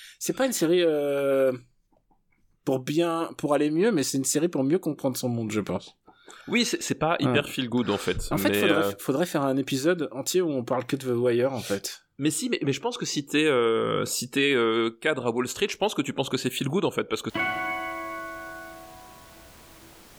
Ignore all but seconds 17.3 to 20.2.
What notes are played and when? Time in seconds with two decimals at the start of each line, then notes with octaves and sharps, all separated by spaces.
17.35 E4 C#5 F#5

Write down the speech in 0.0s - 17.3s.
C'est pas une série euh, pour bien, pour aller mieux, mais c'est une série pour mieux comprendre son monde, je pense. Oui, c'est pas hyper feel good en fait. En fait, faudrait, euh, faudrait faire un épisode entier où on parle que de The Wire, en fait. Mais si, mais, mais je pense que si t'es euh, si t'es euh, cadre à Wall Street, je pense que tu penses que c'est feel good en fait, parce que